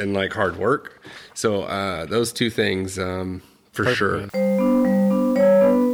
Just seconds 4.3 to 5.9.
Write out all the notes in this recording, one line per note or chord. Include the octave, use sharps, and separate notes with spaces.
G3 C5
B3 D4
G3
B3 D4
G3 C#5
B3 D4 B4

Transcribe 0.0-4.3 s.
and like hard work. So uh, those two things, um, for Perfect, sure, man.